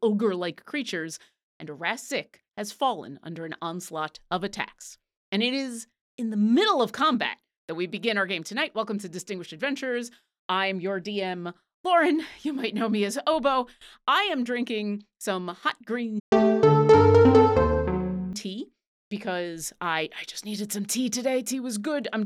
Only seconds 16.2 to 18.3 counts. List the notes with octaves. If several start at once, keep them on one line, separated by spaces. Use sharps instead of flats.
A3 G4
D3 A4
A4
G2 A#4
A#4
C4
A4
D#2 C5
F#3